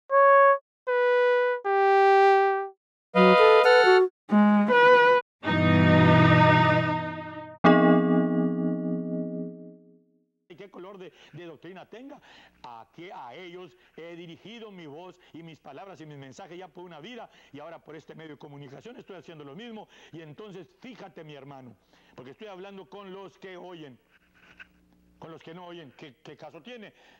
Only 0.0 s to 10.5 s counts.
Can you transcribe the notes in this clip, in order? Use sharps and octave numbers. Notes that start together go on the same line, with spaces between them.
C#5
B4
G4
F#3 B4 D#5 F5
A4
A4 B4 F#5 F6
F#4
G#3
B4
G2 B2 E3 D#4
F3 B3 C4 D#4 G#4 D#5